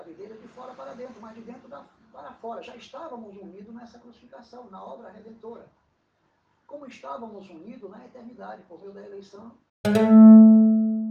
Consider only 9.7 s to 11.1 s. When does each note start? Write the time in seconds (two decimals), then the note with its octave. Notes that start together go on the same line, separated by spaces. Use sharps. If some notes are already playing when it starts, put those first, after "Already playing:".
9.85 G#3
9.95 A3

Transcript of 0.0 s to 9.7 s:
videira de fora para dentro, mas de dentro para fora. Já estávamos unidos nessa crucificação, na obra redentora. Como estávamos unidos na eternidade, por meio da eleição